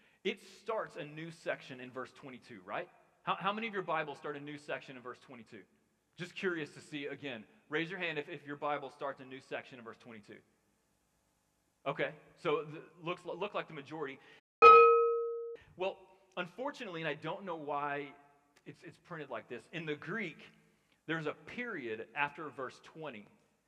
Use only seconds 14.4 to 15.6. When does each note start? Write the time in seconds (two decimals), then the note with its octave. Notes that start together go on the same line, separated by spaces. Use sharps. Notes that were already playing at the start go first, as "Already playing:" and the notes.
14.62 A#4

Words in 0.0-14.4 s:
it starts a new section in verse 22, right? How, how many of your Bibles start a new section in verse 22? Just curious to see again. Raise your hand if, if your Bible starts a new section in verse 22. Okay, so it looks look like the majority.